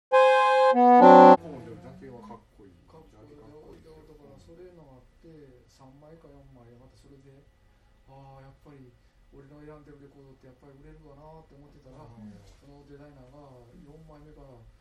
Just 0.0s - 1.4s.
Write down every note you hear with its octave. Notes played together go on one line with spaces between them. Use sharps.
C5 G#5
B3
F#3 C4 D4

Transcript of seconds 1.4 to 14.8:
コーンでだけはかっこいい。かっこいい。かっこいい。だからそれのがあって 3枚か4枚でまたそれで ああやっぱり 俺の選んでるレコードってやっぱり売れるわなって思ってたら、そのデザイナーが4枚目から